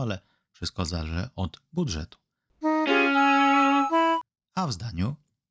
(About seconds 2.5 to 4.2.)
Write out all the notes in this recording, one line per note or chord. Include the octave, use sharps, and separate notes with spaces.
D#4
C#4 F4 G4 G#4
G#5 E6
E4 B5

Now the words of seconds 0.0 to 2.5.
ale wszystko zależy od budżetu.